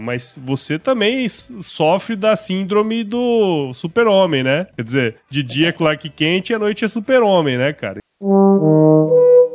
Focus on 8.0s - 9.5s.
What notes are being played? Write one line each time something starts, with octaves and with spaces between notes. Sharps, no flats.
G3
D#3
B4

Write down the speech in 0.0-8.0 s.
Mas você também sofre da síndrome do super-homem, né? Quer dizer, de dia é Clark Kent e à noite é super-homem, né, cara?